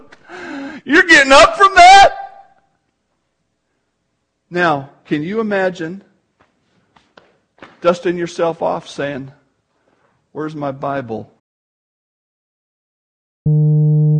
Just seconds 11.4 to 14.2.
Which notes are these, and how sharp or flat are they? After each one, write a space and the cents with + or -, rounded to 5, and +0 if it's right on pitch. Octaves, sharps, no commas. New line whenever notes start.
D#3 -45